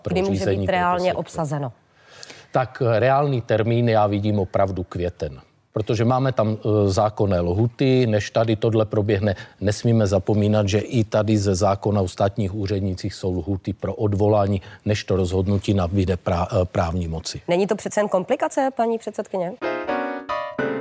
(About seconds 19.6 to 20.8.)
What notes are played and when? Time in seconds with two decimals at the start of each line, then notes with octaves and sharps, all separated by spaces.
19.62 D#4 F4 G#4 C5 D#5 E5
19.87 B3 C#4 D4 F#4 A#4
20.29 D5 D#5 F5 B5 C#6 D#6
20.58 A#2 C#3 G3 A3 C4 F#6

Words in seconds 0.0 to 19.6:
pro Kdy řízení. Být reálně obsazeno? Tak reálný termín já vidím opravdu květen protože máme tam e, zákonné lhuty, než tady tohle proběhne. Nesmíme zapomínat, že i tady ze zákona o státních úřednicích jsou lhuty pro odvolání, než to rozhodnutí nabíde e, právní moci. Není to přece jen komplikace, paní předsedkyně?